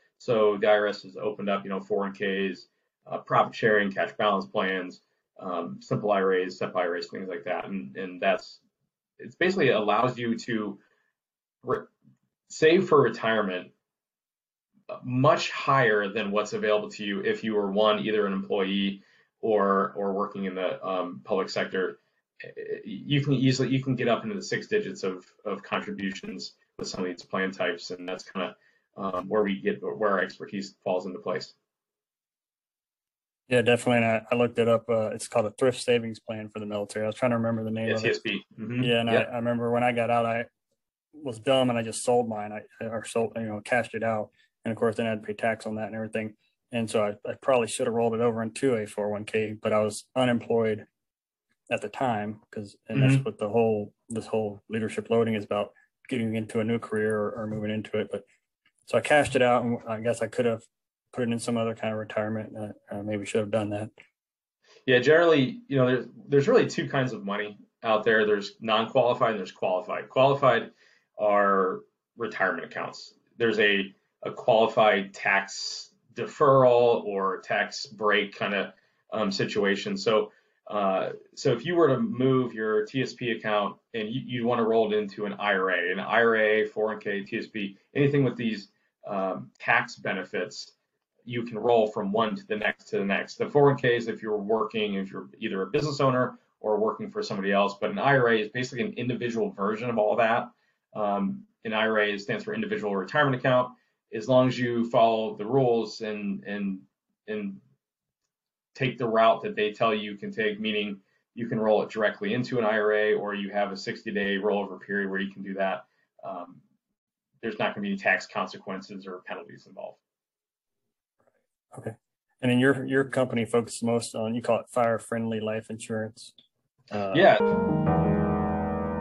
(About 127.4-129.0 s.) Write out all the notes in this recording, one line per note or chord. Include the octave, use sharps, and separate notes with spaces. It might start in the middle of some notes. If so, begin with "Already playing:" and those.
Already playing: G#3 A#4
F#1
D#3
E2
G#3